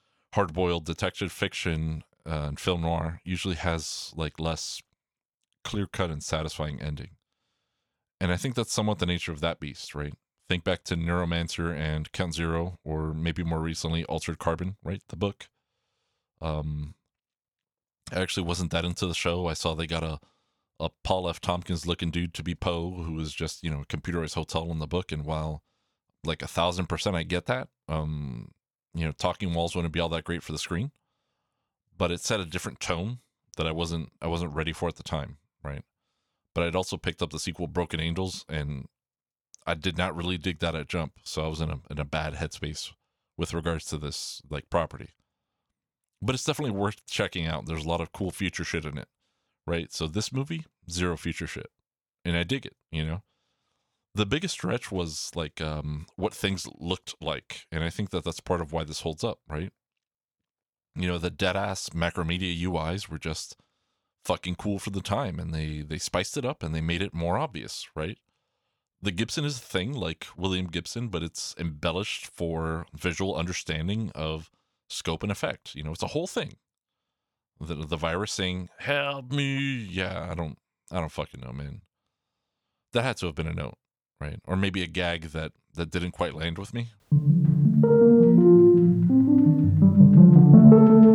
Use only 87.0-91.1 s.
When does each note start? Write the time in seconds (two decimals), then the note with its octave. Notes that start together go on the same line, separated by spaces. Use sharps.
87.12 D3
87.30 F3
87.48 D3
87.65 A3
87.83 A#4
88.01 A#3
88.20 F3
88.38 F4
88.56 A2
88.74 F3
88.92 A2
89.10 C4
89.27 D4
89.46 D#3
89.64 G2
89.82 G3
90.00 D3
90.17 F3
90.36 D3
90.53 A3
90.72 A4
90.90 A3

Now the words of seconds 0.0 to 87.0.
hard boiled detective fiction uh, and film noir, usually has like less clear cut and satisfying ending. And I think that's somewhat the nature of that beast, right? Think back to Neuromancer and Count Zero, or maybe more recently Altered Carbon, right? The book. Um, I actually wasn't that into the show. I saw they got a a Paul F. Tompkins looking dude to be Poe, who was just, you know, computerized hotel in the book. And while like a thousand percent I get that, um, you know, talking walls wouldn't be all that great for the screen. But it set a different tone that I wasn't I wasn't ready for at the time, right? But I'd also picked up the sequel Broken Angels and I did not really dig that at jump. So I was in a in a bad headspace with regards to this like property. But it's definitely worth checking out. There's a lot of cool future shit in it right? So this movie, zero future shit. And I dig it, you know? The biggest stretch was like um, what things looked like. And I think that that's part of why this holds up, right? You know, the dead ass Macromedia UIs were just fucking cool for the time and they, they spiced it up and they made it more obvious, right? The Gibson is a thing like William Gibson, but it's embellished for visual understanding of scope and effect. You know, it's a whole thing the the virus saying "Help me!" Yeah, I don't, I don't fucking know, man. That had to have been a note, right? Or maybe a gag that that didn't quite land with me.